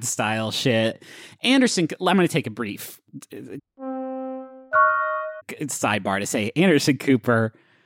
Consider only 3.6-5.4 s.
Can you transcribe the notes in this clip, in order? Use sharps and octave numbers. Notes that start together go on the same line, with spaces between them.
C4
D#5 C#6 F6 F#6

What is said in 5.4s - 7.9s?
sidebar to say Anderson Cooper